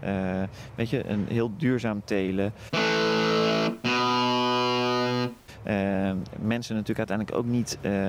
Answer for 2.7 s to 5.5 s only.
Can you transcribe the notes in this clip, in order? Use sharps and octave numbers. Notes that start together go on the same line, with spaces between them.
E3 A3
B2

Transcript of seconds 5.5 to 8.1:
Uh, mensen natuurlijk uiteindelijk ook niet,